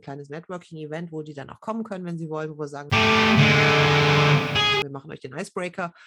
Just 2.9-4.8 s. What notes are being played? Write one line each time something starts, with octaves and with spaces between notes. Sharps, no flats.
A3 G4
D3 G#3
G#4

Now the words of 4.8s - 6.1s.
wir machen euch den Icebreaker.